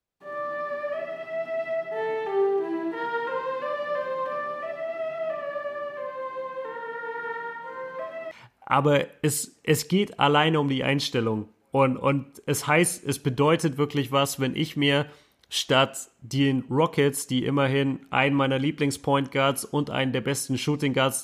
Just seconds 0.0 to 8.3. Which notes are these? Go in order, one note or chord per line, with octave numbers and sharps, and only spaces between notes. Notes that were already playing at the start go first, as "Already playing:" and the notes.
D5
E5
A4
G4
E4
A#4
C5
D5
C5
D5
E5
D5
C5
A#4
C5
E5